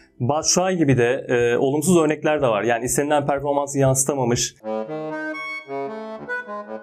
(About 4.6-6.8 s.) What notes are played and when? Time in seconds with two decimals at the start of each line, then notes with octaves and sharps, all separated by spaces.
4.61 A2
4.87 D#3
5.10 D#4
5.34 C#6
5.67 C#3
5.87 A3
6.16 D2
6.28 B4
6.47 G#3
6.66 A2